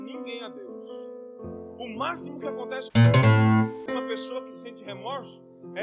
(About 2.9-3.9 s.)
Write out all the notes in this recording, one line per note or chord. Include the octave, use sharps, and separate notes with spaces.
A#2
E2
C3
A2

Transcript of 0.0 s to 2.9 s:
ninguém a Deus. O máximo que acontece